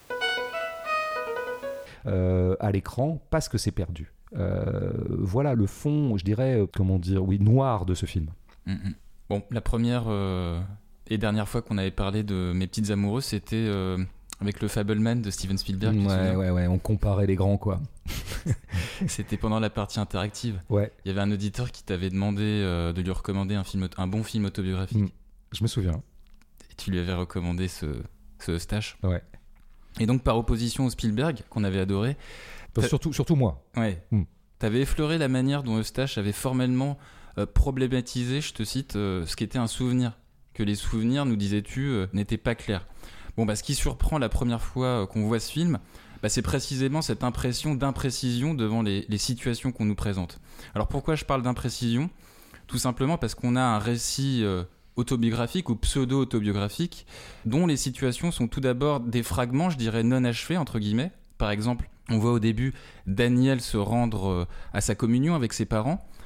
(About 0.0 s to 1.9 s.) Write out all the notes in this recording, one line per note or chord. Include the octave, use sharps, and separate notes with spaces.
B4
A#4 F#5
B4
E5
D#5
B4
A#4
B4
B4
C#5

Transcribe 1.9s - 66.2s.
euh, à l'écran parce que c'est perdu. Euh, voilà le fond, je dirais, euh, comment dire, oui, noir de ce film. Mm, mm. Bon, la première et dernière fois qu'on avait parlé de Mes petites amoureuses, c'était avec le Fableman de Steven Spielberg. Ouais, ouais, ouais, on comparait les grands, quoi. C'était pendant la partie interactive. Ouais, Il y avait un auditeur qui t'avait demandé euh, de lui recommander un, film, un bon film autobiographique. Mm. je me souviens. Et tu lui avais recommandé ce, ce Stache. Ouais. Et donc, par opposition au Spielberg, qu'on avait adoré, surtout, surtout moi. ouais, Mm. t'avais effleuré la manière dont Eustache avait formellement euh, problématisé, je te cite, euh, ce qu'était un souvenir. Que les souvenirs, nous disais-tu, euh, n'étaient pas clairs. Bon, bah, ce qui surprend la première fois euh, qu'on voit ce film, bah, c'est précisément cette impression d'imprécision devant les, situations qu'on nous présente. Alors pourquoi je parle d'imprécision? Tout simplement parce qu'on a un récit euh, autobiographique ou pseudo-autobiographique dont les situations sont tout d'abord des fragments, je dirais, non achevés, entre guillemets. Par exemple, on voit au début Daniel se rendre euh, à sa communion avec ses parents.